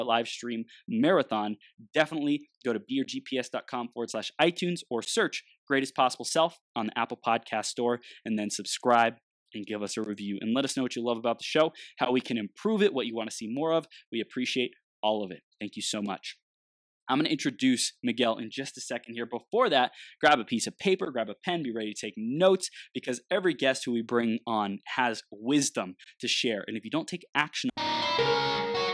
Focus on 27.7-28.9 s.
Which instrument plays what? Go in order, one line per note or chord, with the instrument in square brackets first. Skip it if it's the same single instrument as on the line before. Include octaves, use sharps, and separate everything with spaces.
[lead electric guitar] D#4 D5
[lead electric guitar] E4 [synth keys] C6
[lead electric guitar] G#3 C#4 [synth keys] A#4
[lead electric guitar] F#4 C#5